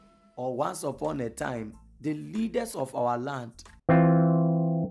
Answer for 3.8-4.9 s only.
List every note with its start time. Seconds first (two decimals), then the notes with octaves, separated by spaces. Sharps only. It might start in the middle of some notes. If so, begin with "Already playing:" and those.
3.89 E3 C4 F4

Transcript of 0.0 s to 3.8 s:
or once upon a time, the leaders of our land